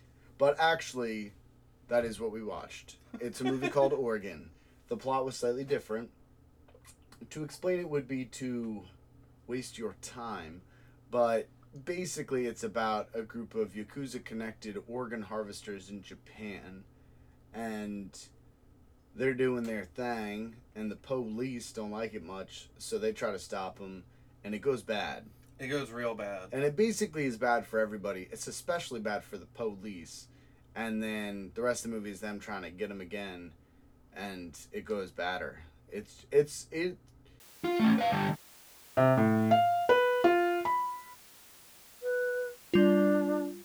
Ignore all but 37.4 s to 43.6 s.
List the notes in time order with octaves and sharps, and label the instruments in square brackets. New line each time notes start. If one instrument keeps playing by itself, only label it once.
[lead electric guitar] F4
A3 C#4
B4 F5
D3 G3
[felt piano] C3
A2
F5
B4
F4
B5
[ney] B4
[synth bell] G3 F4 [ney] D4